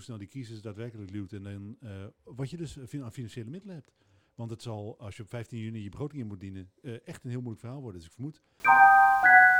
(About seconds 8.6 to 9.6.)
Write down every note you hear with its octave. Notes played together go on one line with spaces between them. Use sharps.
G5 A#5 C6 D#6 G6 D7
F#5 F#6 G#6 B6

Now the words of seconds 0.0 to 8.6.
snel die crisis daadwerkelijk luwt. En dan eh, wat je dus aan financiële middelen hebt. Want het zal, als je op 15 juni je begroting in moet dienen, eh, echt een heel moeilijk verhaal worden. Dus ik vermoed